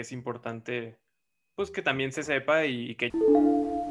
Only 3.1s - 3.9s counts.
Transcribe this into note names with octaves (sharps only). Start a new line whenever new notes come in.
E4
A4
D4
F5